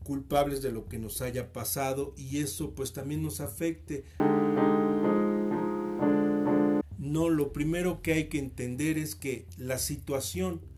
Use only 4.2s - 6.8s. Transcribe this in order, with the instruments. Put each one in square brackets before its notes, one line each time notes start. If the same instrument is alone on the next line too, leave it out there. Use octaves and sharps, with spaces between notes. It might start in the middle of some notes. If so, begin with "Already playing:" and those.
Already playing: [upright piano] D3 G#3 D#4 G4
D3 G#3 D#4 G4
F3 G#3 D#4
F3 G#3 D#4
D3 F3 G#3 D4
D3 F3 G#3 D4